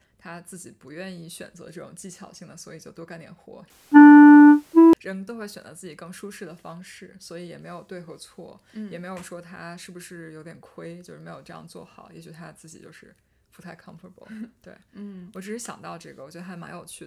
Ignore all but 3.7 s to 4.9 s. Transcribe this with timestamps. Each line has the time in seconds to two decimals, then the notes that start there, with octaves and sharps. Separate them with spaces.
3.94 D4
4.76 E4